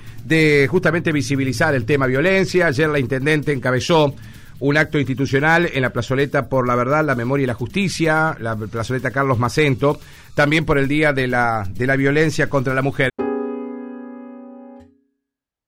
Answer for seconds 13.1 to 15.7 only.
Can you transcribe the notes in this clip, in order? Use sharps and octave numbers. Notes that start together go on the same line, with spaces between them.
B3 C#4 G4 G#4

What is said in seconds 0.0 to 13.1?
de justamente visibilizar el tema violencia. Ayer la intendente encabezó un acto institucional en la plazoleta por la verdad, la memoria y la justicia, la plazoleta Carlos Macento, también por el Día de la, de la Violencia contra la Mujer.